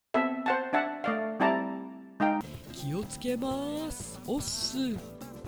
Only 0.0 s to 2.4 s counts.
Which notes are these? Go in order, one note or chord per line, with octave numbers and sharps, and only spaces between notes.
B3 C4 A4 E5
C5 F#5 A5
D4 E5 F#5 A5
A3 D5 F5
G3 C4 E4 D5 A5 A#5
G#3 D#4 F5 G5